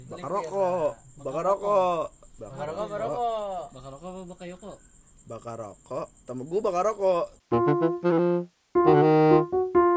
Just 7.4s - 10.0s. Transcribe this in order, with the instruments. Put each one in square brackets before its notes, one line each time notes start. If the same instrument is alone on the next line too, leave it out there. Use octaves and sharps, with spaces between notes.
[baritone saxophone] A#2 [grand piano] F4
[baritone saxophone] D3
E3
F3
E3
F3
[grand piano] F4
[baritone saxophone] D#3 [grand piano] F#4
[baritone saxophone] D3
D#3
[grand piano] F4
F#4
F4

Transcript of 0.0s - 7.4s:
Bakar rokok. Bakar rokok. Bakar rokok. Bakar rokok apa bakar yoko bakar rokok temen gue bakar rokok.